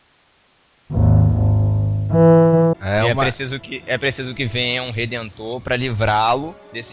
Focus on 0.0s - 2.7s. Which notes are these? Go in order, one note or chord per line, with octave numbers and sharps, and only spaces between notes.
G#1 D#2
G#1
E3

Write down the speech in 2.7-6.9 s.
É, E é uma- preciso que é preciso que venha um redentor para livrá-lo desse